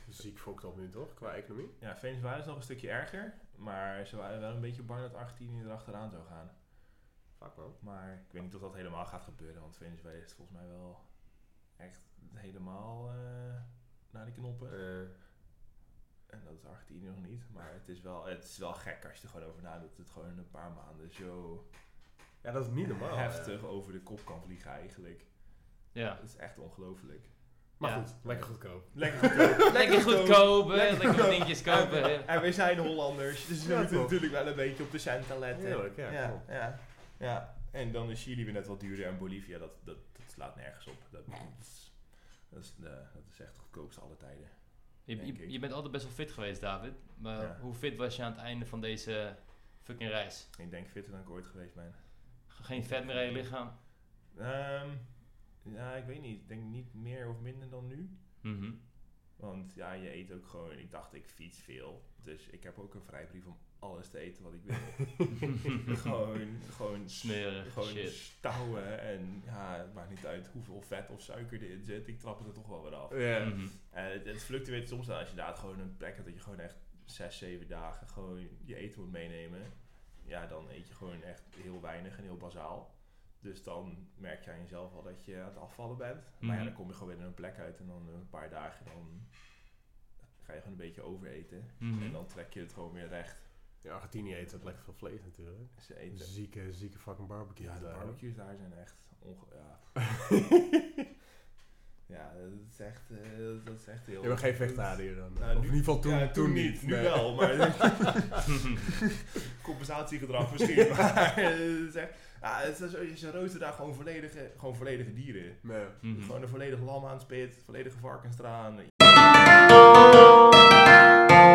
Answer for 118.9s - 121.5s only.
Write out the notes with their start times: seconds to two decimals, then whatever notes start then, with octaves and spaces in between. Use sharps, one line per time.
119.00 E5
119.16 D4
119.34 D5
119.46 F4
119.69 A#3
119.94 B3
120.13 A#3
120.52 E5
120.71 G5
120.86 F4
121.29 F3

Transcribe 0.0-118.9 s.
ziek fokt op nu, toch? Qua economie. Ja, Venezuela is nog een stukje erger, maar ze waren wel een beetje bang dat Argentinië erachteraan zou gaan. Fuck, man. Maar ik weet niet of dat helemaal gaat gebeuren, want Venezuela is volgens mij wel echt helemaal eh, naar de knoppen. Eh, En dat is Argentinië nog niet, maar het is, wel, het is wel gek als je er gewoon over nadenkt dat het gewoon een paar maanden zo ja, dat is niet normaal. heftig over de kop kan vliegen eigenlijk. Ja. Dat is echt ongelooflijk. Maar Ja. goed, lekker goedkoop. Lekker goedkoop. Lekker goedkoop? Lekker wat dingetjes kopen. En we zijn Hollanders, dus we Ja, moeten natuurlijk wel een beetje op de centen letten. Heerlijk, ja, ja, ja, ja. En dan is Chili weer net wat duurder en Bolivia, dat, dat, dat slaat nergens op. Dat, dat, is, dat, is, dat is echt het goedkoopste alle tijden. Je, je, je bent altijd best wel fit geweest, David. Maar Ja. hoe fit was je aan het einde van deze fucking reis? Ik denk fitter dan ik ooit geweest ben. Geen vet meer in je lichaam? Ehm, ja, ik weet niet. Ik denk niet meer of minder dan nu. Mhm. Want ja, je eet ook gewoon... Ik dacht, ik fiets veel. Dus ik heb ook een vrijbrief om alles te eten wat ik wil. gewoon, gewoon, Smerig gewoon shit. stouwen. En ja, het maakt niet uit hoeveel vet of suiker erin zit. Ik trap het er toch wel weer af. Ja. Mhm. En het, het fluctueert soms wel als je inderdaad gewoon een plek hebt dat je gewoon echt zes, zeven dagen gewoon je eten moet meenemen. Ja, dan eet je gewoon echt heel weinig en heel bazaal. Dus dan merk je aan jezelf al dat je aan het afvallen bent. Maar ja, Mhm. dan kom je gewoon weer in een plek uit en dan een paar dagen dan ga je gewoon een beetje overeten. Mhm. En dan trek je het gewoon weer recht. In Argentinië eet het lekker veel vlees natuurlijk. Ze eten. Zieke, zieke fucking barbecue. Ja, de daar. barbecues daar zijn echt onge... Ja. ja, dat is echt, eh, dat is echt heel... Je bent geen vegetariër dan? Nou, of nu- in ieder geval toen, ja, toen niet. Nu Nee. wel, maar... Compensatiegedrag misschien, maar het is echt... Ja, het is, zo- ze roosteren daar gewoon volledige, gewoon volledige dieren. Nee. Mhm. Gewoon een volledig lam aan spit, volledige varkenstraan.